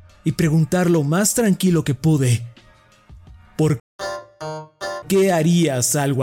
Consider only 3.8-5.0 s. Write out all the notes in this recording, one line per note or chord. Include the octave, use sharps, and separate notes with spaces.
G3 C4 F4
D#3
G3 C4 F4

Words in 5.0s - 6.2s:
qué harías algo